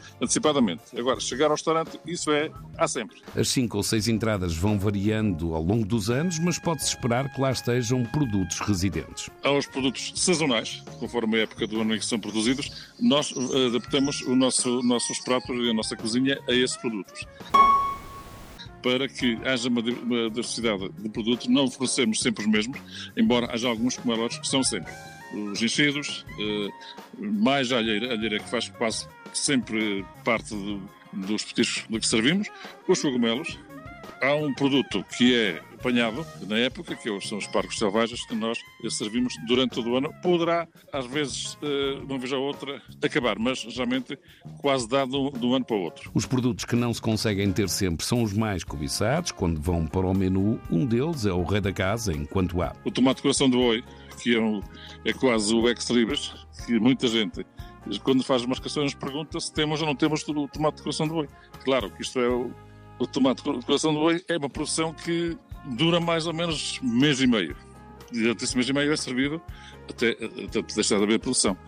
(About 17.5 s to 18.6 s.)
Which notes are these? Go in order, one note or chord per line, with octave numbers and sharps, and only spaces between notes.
C#6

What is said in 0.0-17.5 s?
antecipadamente. Agora, chegar ao restaurante, isso é há sempre. As cinco ou seis entradas vão variando ao longo dos anos, mas pode-se esperar que lá estejam produtos residentes. Há os produtos sazonais, conforme a época do ano em que são produzidos, nós eh, adaptamos o nosso, nossos pratos e a nossa cozinha a esses produtos